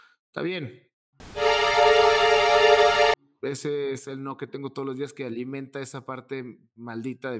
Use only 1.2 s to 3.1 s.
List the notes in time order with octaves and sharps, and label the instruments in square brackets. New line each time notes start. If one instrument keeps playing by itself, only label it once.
[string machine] G#4 A4 D5 F5 A#5